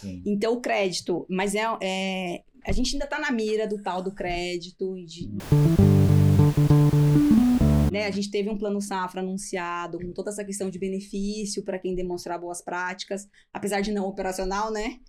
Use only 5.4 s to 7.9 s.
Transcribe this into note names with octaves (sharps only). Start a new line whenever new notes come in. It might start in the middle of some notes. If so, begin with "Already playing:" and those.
D3
E3
G2 D3 G3
D3
D3
D3
D3
D3
D4
A3
B3
D2 D3 A3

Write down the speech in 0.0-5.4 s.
Então, o crédito, mas é, é a gente ainda está na mira do tal do crédito, de, uhum.